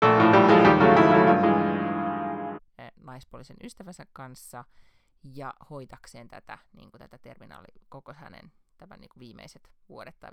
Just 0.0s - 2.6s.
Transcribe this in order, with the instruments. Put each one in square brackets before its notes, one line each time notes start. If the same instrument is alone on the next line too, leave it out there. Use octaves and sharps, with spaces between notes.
[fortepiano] A#1 A3 A4
A2 F3
A#1 G3 G4
A2 F3 G#3 G#4
D#2 G3 G4
C#3 F#3 A3 F4
D#2 E4
C#3 F#3 A3 E4
G2 F4
E3 G#3